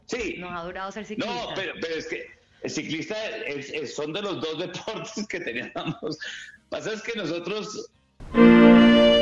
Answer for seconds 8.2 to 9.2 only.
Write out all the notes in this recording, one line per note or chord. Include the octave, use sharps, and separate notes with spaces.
F3 A#3 D4 C5
D5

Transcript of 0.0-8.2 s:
Sí. Nos ha durado ser ciclistas. No, pero, pero es que el ciclista es- es- son de los dos deportes que teníamos. Pasa es que nosotros,